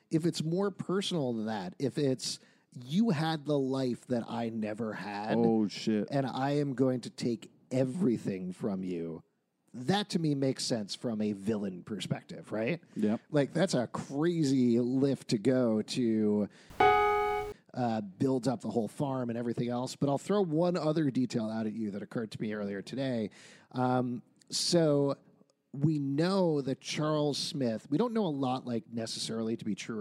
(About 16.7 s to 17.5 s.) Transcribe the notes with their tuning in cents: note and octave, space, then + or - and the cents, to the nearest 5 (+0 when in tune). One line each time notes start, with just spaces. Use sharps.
G#4 +0 F#5 +0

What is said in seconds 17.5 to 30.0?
uh, build up the whole farm and everything else. But I'll throw one other detail out at you that occurred to me earlier today. Um, so we know that Charles Smith, we don't know a lot like necessarily to be true